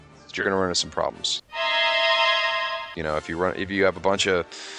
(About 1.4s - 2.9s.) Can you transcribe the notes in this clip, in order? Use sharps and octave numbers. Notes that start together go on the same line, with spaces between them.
D#5 E5 A#5 C6 D#6 G#6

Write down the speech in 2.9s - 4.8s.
You know, if you run if you have a bunch of